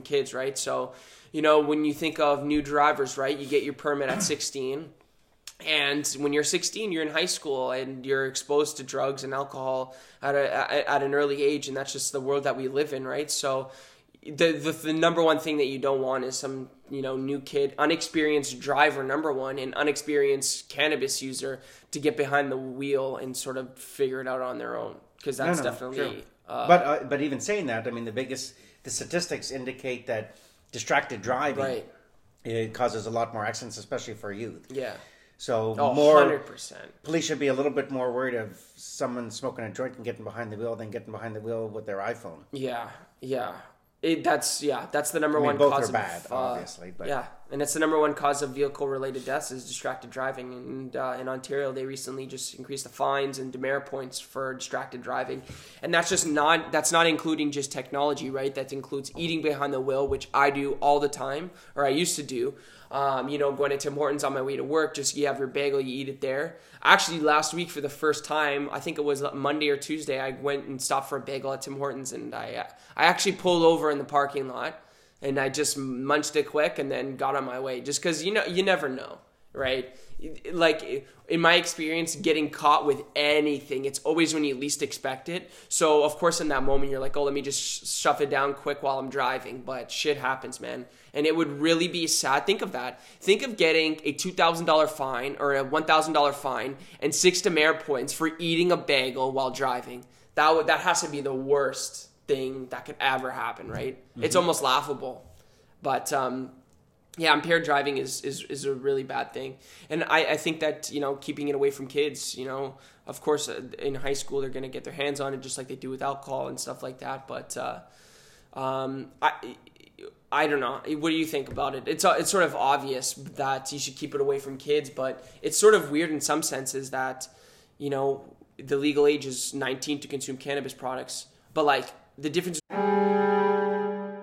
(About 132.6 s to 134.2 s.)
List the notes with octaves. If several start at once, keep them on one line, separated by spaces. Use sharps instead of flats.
G3 G#4